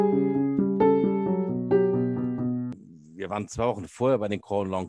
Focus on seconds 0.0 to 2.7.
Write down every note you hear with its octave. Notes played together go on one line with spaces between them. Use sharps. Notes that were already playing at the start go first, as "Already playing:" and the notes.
Already playing: G3 G#4
C#3
C#3
G3
C#3 A4
G3
F#3
B2
F#3 G4
B2
B2
B2